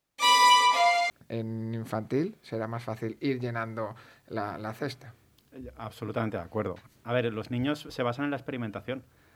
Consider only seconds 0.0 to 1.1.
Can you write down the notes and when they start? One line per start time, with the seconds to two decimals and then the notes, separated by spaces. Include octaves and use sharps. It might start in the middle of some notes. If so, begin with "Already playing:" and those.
0.20 B5 D6
0.73 F5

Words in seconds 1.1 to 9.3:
en infantil, será más fácil ir llenando la, la cesta. Absolutamente de acuerdo. A ver, los niños se basan en la experimentación.